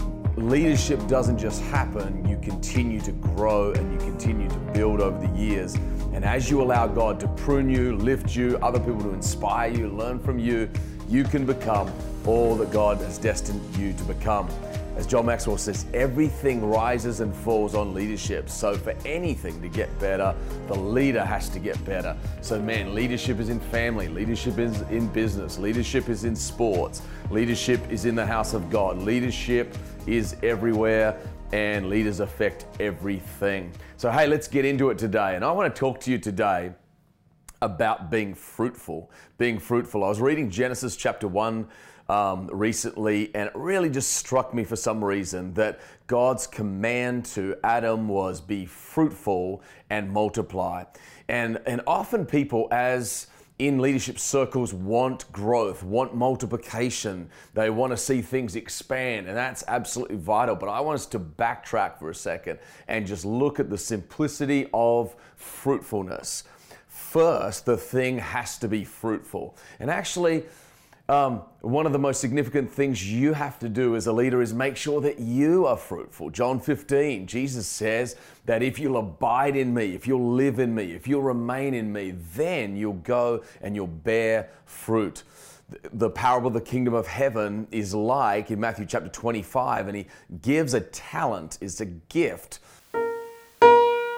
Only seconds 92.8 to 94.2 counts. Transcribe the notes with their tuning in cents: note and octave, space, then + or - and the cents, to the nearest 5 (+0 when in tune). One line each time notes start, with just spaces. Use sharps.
A#4 -15
A#4 +35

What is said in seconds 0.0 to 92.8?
leadership doesn't just happen, you continue to grow and you continue to build over the years. And as you allow God to prune you, lift you, other people to inspire you, learn from you, you can become all that God has destined you to become. As John Maxwell says, everything rises and falls on leadership. So, for anything to get better, the leader has to get better. So, man, leadership is in family, leadership is in business, leadership is in sports, leadership is in the house of God, leadership is everywhere, and leaders affect everything. So, hey, let's get into it today. And I want to talk to you today about being fruitful. Being fruitful. I was reading Genesis chapter 1 um, recently, and it really just struck me for some reason that God's command to Adam was be fruitful and multiply. And, and often people, as in leadership circles want growth, want multiplication. They want to see things expand, and that's absolutely vital. But I want us to backtrack for a second and just look at the simplicity of fruitfulness first, the thing has to be fruitful. And actually, um, one of the most significant things you have to do as a leader is make sure that you are fruitful. John 15, Jesus says that if you'll abide in me, if you'll live in me, if you'll remain in me, then you'll go and you'll bear fruit. The parable of the kingdom of heaven is like in Matthew chapter 25, and he gives a talent, is a gift